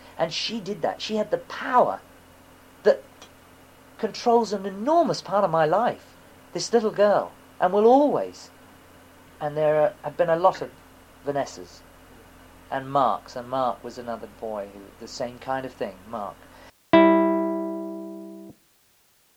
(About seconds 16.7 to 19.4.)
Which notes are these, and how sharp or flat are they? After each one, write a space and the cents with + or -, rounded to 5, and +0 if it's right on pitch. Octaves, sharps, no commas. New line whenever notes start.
G3 +0 E4 -5